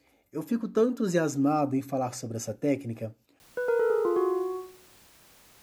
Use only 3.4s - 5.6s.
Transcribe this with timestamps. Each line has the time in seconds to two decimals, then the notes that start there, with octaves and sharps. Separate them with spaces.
3.57 B4
3.68 A#4
3.79 A4
3.90 G#4
4.05 F4
4.16 F#4